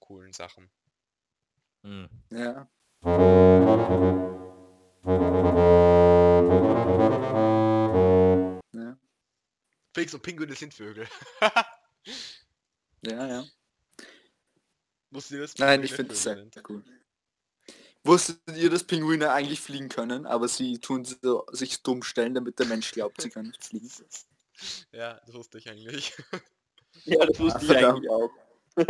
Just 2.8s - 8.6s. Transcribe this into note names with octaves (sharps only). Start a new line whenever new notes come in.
F2
F#2
A#2
A2
A#2
F#2
F#2
F#2
F2
F#2
F2
F2
F#2
A2
C3
A#2
F#2
A2
C3
C3
A2
F#2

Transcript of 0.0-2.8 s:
coolen Sachen. Hm. Ja,